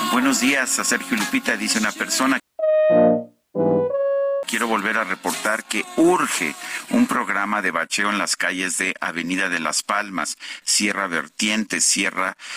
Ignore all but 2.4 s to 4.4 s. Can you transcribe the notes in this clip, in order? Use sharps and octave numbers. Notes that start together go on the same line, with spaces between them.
D#5
A#2 F3 A#3 D4
G#2 E3 G3 B3 D4 B4
C#5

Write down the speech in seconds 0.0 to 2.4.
Buenos días, a Sergio Lupita, dice una persona.